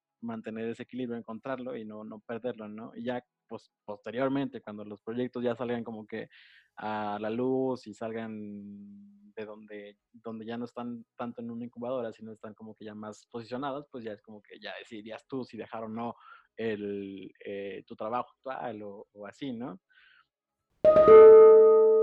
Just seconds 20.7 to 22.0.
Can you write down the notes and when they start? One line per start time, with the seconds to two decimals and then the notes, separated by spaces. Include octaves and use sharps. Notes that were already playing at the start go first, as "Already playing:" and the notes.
20.85 D#5
20.96 D#5
21.08 A4